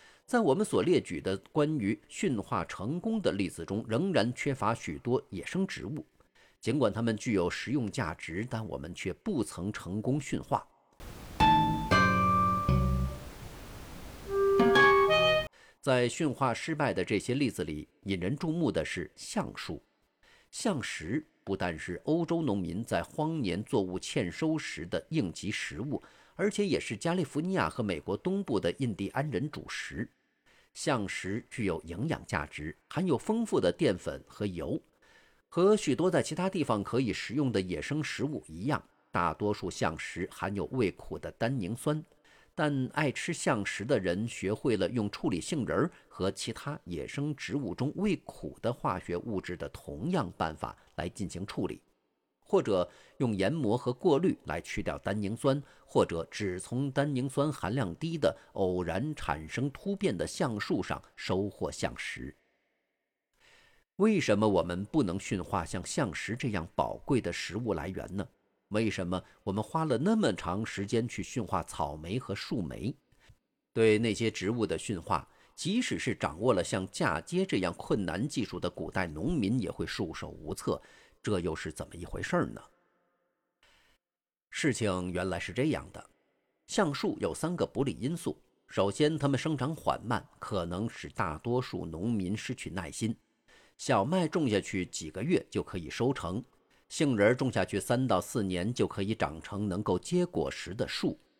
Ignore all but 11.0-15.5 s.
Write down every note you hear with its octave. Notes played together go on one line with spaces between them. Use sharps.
A1 D#3 A5
F#2 A2 C3 C5 D5
C2 F#3
G4
A#3
G#5 C#6
B2 E3 D#5